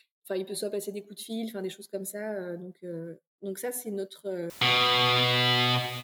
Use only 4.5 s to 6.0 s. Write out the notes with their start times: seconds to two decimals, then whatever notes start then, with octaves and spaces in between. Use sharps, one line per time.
4.62 B2